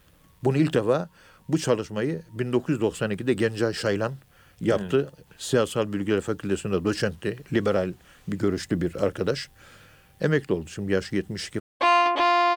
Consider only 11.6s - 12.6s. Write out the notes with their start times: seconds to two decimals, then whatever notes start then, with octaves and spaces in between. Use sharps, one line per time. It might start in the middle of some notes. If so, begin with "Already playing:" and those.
11.81 F4
12.17 F4